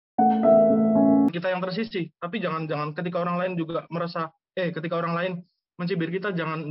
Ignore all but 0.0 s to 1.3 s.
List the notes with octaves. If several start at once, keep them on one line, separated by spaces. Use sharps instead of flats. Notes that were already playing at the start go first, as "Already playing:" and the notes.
A3 F#5
A3 E5
A3
C#4